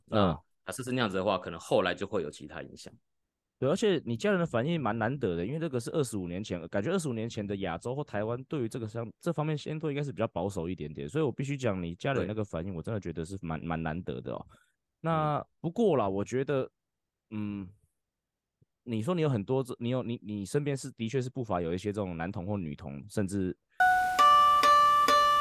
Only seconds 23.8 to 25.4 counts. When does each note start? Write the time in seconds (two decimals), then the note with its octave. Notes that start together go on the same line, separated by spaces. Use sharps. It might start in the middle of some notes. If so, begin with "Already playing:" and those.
Already playing: F#5
24.19 D5
24.63 D5
25.08 D5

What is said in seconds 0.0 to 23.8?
嗯，啊，是是那样子的话，可能后来就会有其他影响。对，而且你家人的反应蛮难得的，因为这个是二十五年前，感觉二十五年前的亚洲或台湾对于这个相这方面先都应该是比较保守一点点，所以我必须讲你家人那个反应，我真的觉得是蛮蛮难得的哦。那不过啦，我觉得，嗯，你说你有很多，你有你你身边是的确是不乏有一些这种男同或女同，甚至